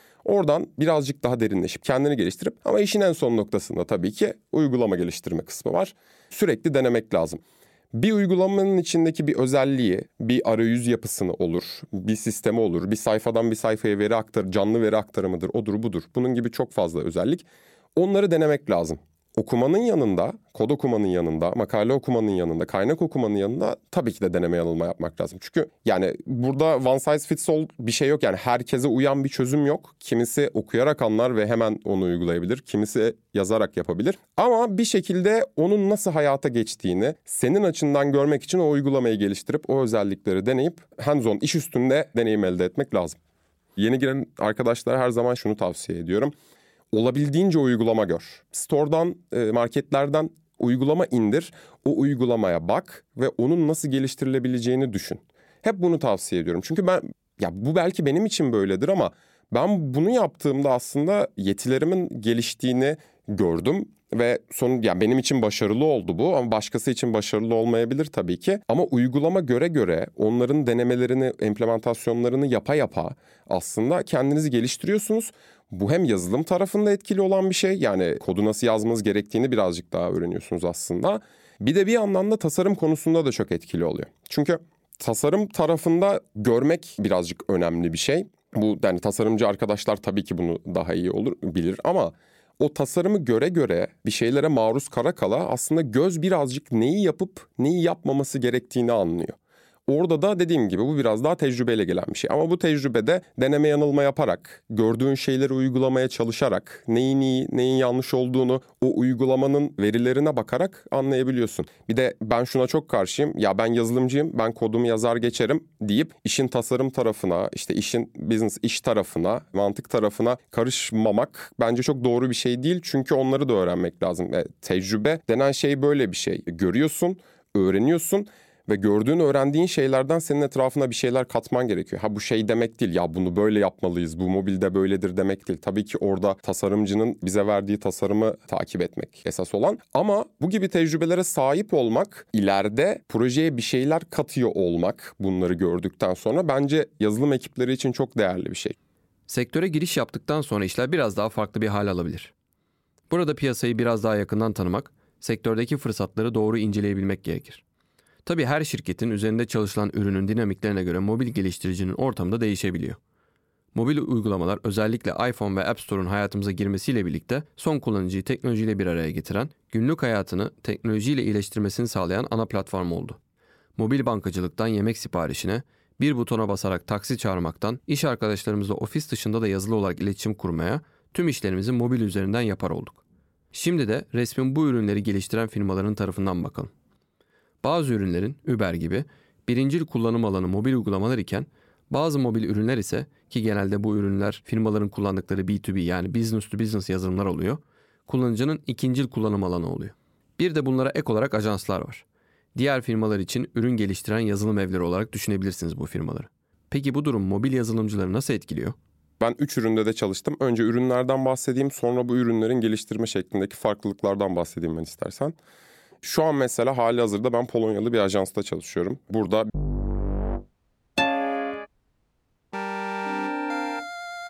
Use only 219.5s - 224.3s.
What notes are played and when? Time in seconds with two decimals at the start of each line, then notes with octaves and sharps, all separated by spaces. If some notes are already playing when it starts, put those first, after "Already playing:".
219.54 G1
220.98 G#3 C#4 G#4 D5 F5 A5
222.53 G3 A#4 G5 A5
223.06 C4 D4
223.50 F5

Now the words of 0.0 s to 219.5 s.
Oradan birazcık daha derinleşip kendini geliştirip ama işin en son noktasında tabii ki uygulama geliştirme kısmı var. Sürekli denemek lazım. Bir uygulamanın içindeki bir özelliği, bir arayüz yapısını olur, bir sistemi olur, bir sayfadan bir sayfaya veri aktar, canlı veri aktarımıdır, odur budur. Bunun gibi çok fazla özellik. Onları denemek lazım okumanın yanında, kod okumanın yanında, makale okumanın yanında, kaynak okumanın yanında tabii ki de deneme yanılma yapmak lazım. Çünkü yani burada one size fits all bir şey yok. Yani herkese uyan bir çözüm yok. Kimisi okuyarak anlar ve hemen onu uygulayabilir. Kimisi yazarak yapabilir. Ama bir şekilde onun nasıl hayata geçtiğini senin açından görmek için o uygulamayı geliştirip o özellikleri deneyip hands-on iş üstünde deneyim elde etmek lazım. Yeni giren arkadaşlara her zaman şunu tavsiye ediyorum olabildiğince uygulama gör. Store'dan, e, marketlerden uygulama indir. O uygulamaya bak ve onun nasıl geliştirilebileceğini düşün. Hep bunu tavsiye ediyorum. Çünkü ben ya bu belki benim için böyledir ama ben bunu yaptığımda aslında yetilerimin geliştiğini gördüm ve son yani benim için başarılı oldu bu ama başkası için başarılı olmayabilir tabii ki. Ama uygulama göre göre onların denemelerini, implementasyonlarını yapa yapa aslında kendinizi geliştiriyorsunuz. Bu hem yazılım tarafında etkili olan bir şey. Yani kodu nasıl yazmanız gerektiğini birazcık daha öğreniyorsunuz aslında. Bir de bir yandan da tasarım konusunda da çok etkili oluyor. Çünkü tasarım tarafında görmek birazcık önemli bir şey. Bu yani tasarımcı arkadaşlar tabii ki bunu daha iyi olur bilir ama o tasarımı göre göre bir şeylere maruz kara kala aslında göz birazcık neyi yapıp neyi yapmaması gerektiğini anlıyor. Orada da dediğim gibi bu biraz daha tecrübeyle gelen bir şey. Ama bu tecrübede deneme yanılma yaparak, gördüğün şeyleri uygulamaya çalışarak, neyin iyi, neyin yanlış olduğunu o uygulamanın verilerine bakarak anlayabiliyorsun. Bir de ben şuna çok karşıyım. Ya ben yazılımcıyım, ben kodumu yazar geçerim deyip işin tasarım tarafına, işte işin business iş tarafına, mantık tarafına karışmamak bence çok doğru bir şey değil. Çünkü onları da öğrenmek lazım. E, tecrübe denen şey böyle bir şey. Görüyorsun, öğreniyorsun ve gördüğün, öğrendiğin şeylerden senin etrafına bir şeyler katman gerekiyor. Ha bu şey demek değil ya bunu böyle yapmalıyız, bu mobilde böyledir demek değil. Tabii ki orada tasarımcının bize verdiği tasarımı takip etmek esas olan. Ama bu gibi tecrübelere sahip olmak, ileride projeye bir şeyler katıyor olmak bunları gördükten sonra bence yazılım ekipleri için çok değerli bir şey. Sektöre giriş yaptıktan sonra işler biraz daha farklı bir hal alabilir. Burada piyasayı biraz daha yakından tanımak, sektördeki fırsatları doğru inceleyebilmek gerekir. Tabi her şirketin üzerinde çalışılan ürünün dinamiklerine göre mobil geliştiricinin ortamı da değişebiliyor. Mobil uygulamalar özellikle iPhone ve App Store'un hayatımıza girmesiyle birlikte son kullanıcıyı teknolojiyle bir araya getiren, günlük hayatını teknolojiyle iyileştirmesini sağlayan ana platform oldu. Mobil bankacılıktan yemek siparişine, bir butona basarak taksi çağırmaktan, iş arkadaşlarımızla ofis dışında da yazılı olarak iletişim kurmaya, tüm işlerimizi mobil üzerinden yapar olduk. Şimdi de resmin bu ürünleri geliştiren firmaların tarafından bakalım. Bazı ürünlerin Uber gibi birincil kullanım alanı mobil uygulamalar iken bazı mobil ürünler ise ki genelde bu ürünler firmaların kullandıkları B2B yani business to business yazılımlar oluyor. Kullanıcının ikincil kullanım alanı oluyor. Bir de bunlara ek olarak ajanslar var. Diğer firmalar için ürün geliştiren yazılım evleri olarak düşünebilirsiniz bu firmaları. Peki bu durum mobil yazılımcıları nasıl etkiliyor? Ben 3 üründe de çalıştım. Önce ürünlerden bahsedeyim, sonra bu ürünlerin geliştirme şeklindeki farklılıklardan bahsedeyim ben istersen. Şu an mesela hali hazırda ben Polonyalı bir ajansta çalışıyorum. Burada